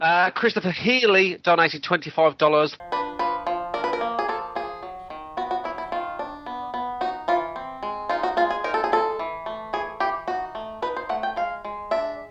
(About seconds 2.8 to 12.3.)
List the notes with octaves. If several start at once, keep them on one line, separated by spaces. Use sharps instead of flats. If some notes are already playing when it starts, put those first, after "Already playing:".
Already playing: F3
D4 B4
F3 B4
F3
D4 A#4
B4
A#4
A#3
G#4
F3 A4
F3 G#4
F#3
D#3
B3 F#4
F#4
F#3 E4
E4
D#3 F4
D4
B3
B3
D#4 F#4
E3 F4
C4
G#3
D#4 F4
F#4
G#3 F4
G#4
D#4 A#4
A4
G#4
G#3 A4
E3
A3
E3 G#4
E3 G4
D#4 F#4
A3
D#4 B4
C5
A3 F#5
G5
G#3 F5
G#3
D4 E5